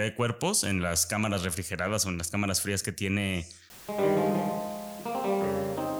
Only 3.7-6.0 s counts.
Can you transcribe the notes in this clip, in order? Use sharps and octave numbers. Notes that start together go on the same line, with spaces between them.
G#3
G2 D#3 G3
F3 G#3
F3 G#3
A#3
C4
G3 A#3
F2 C#3
C4 D#4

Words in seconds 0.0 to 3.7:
de cuerpos en las cámaras refrigeradas o en las cámaras frías que tiene